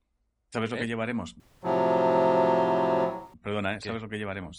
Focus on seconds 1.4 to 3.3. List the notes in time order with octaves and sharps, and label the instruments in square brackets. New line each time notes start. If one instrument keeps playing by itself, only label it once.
[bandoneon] A2 C3 F3 F#3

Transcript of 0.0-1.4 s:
¿Sabes lo ¿Eh? que llevaremos?